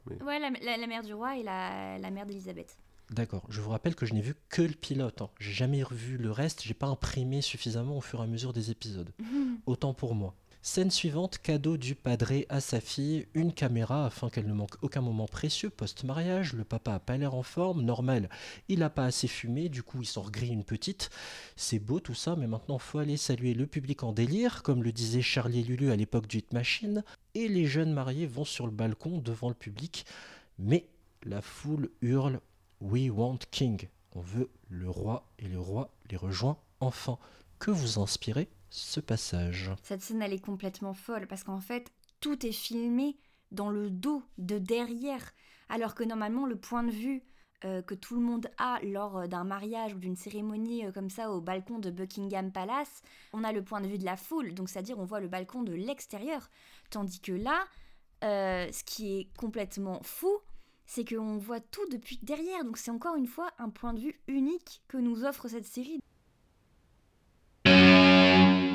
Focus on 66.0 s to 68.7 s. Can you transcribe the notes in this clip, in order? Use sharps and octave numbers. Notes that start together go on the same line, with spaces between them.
F#3 C#4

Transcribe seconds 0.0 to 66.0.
Mais... Ouais, la, la, mère du roi et la, la mère d'Elisabeth. D'accord. Je vous rappelle que je n'ai vu que le pilote. Hein. J'ai jamais revu le reste. J'ai pas imprimé suffisamment au fur et à mesure des épisodes. Autant pour moi. Scène suivante, cadeau du padré à sa fille, une caméra afin qu'elle ne manque aucun moment précieux post-mariage. Le papa a pas l'air en forme, normal, il a pas assez fumé, du coup il s'en regrille une petite. C'est beau tout ça, mais maintenant faut aller saluer le public en délire, comme le disait Charlie Lulu à l'époque du Hit Machine. Et les jeunes mariés vont sur le balcon devant le public, mais la foule hurle We want King. On veut le roi et le roi les rejoint enfin. Que vous inspirez? Ce passage. Cette scène, elle est complètement folle parce qu'en fait, tout est filmé dans le dos, de derrière, alors que normalement, le point de vue euh, que tout le monde a lors euh, d'un mariage ou d'une cérémonie euh, comme ça au balcon de Buckingham Palace, on a le point de vue de la foule, donc c'est-à-dire on voit le balcon de l'extérieur. Tandis que là, ce qui est complètement fou, c'est qu'on voit tout depuis derrière. Donc c'est encore une fois un point de vue unique que nous offre cette série